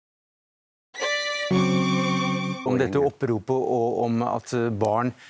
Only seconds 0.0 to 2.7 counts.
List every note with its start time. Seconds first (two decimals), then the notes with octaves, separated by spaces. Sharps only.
0.97 D5 B6
1.51 C#3 F#3 C4 C#4 C#6 D6